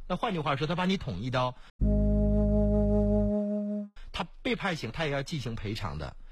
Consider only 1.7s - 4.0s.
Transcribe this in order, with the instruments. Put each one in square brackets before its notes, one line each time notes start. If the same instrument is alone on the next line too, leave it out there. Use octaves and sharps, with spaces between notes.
[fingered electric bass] G#1 [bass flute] G#3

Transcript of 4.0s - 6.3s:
他被判刑，他也要进行赔偿的。